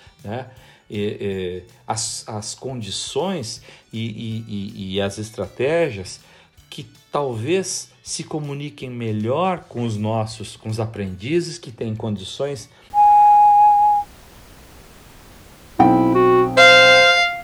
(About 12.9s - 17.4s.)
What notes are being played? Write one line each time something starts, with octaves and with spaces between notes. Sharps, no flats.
G#5
B1 C4 E4 G5
F#4
C5 F5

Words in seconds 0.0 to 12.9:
né, e, e, as, as condições e, e, as estratégias que talvez se comuniquem melhor com os nossos, com os aprendizes que têm condições